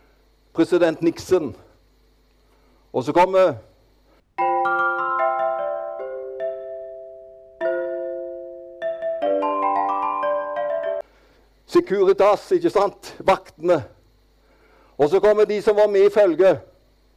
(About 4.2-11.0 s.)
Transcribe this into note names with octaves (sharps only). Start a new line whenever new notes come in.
F4 C5 G5 B5
D6 F6
D6 F6
C6 E6
E5 G5
E5
D5
G4 C5
E5
F4 C5 E5
E5
E5
D4 G4 B4 D5 F5
A5 C6
G5 B5
F5 A5
B5 D6
A5 C6
D5
D5 F5
E5
G4 D5 E5